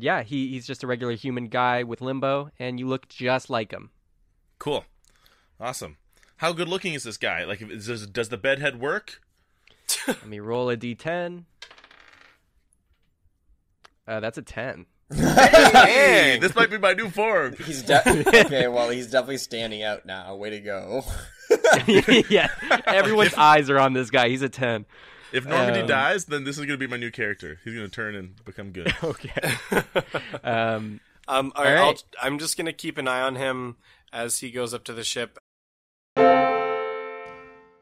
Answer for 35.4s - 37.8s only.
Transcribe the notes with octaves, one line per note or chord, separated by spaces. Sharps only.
C4 A4 F5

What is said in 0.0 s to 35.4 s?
yeah, he, he's just a regular human guy with limbo, and you look just like him. Cool, awesome. How good looking is this guy? Like, if- is this, does the bedhead work? Let me roll a d10. Uh, that's a 10. Hey, this might be my new form. He's de- okay. Well, he's definitely standing out now. Way to go. yeah, everyone's eyes are on this guy. He's a 10. If Normandy Um, dies, then this is gonna be my new character. He's gonna turn and become good. Okay. um, Um, all All right, I'll, i'm just gonna keep an eye on him as he goes up to the ship,